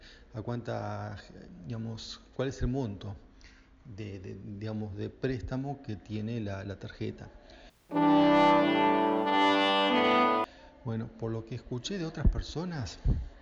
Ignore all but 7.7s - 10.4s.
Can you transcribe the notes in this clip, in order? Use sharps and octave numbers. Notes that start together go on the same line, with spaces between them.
G2 E3 G3 D4
A2 G3
G2 G3 D4
A2 A3 B3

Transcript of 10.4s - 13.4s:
Bueno, por lo que escuché de otras personas,